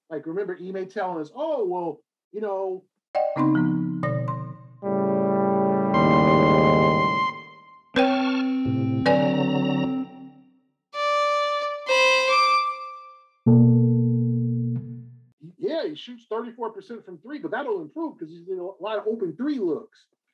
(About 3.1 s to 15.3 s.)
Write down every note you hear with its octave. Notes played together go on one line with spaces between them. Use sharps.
D5 D#5 F#5 G5
C#3 B3 C4 D#4 B5 C6
F3 B3
B2 D3 D5 A#6
C6
A2 C#3 G3
D#2 G#2 C6
C4 B4 C#5 G5 A5 C#6 F6
A2 C3
D3 F#3 B4 D5 G#5 A#5
D5
C5 B5
D6
B2 A#3 A4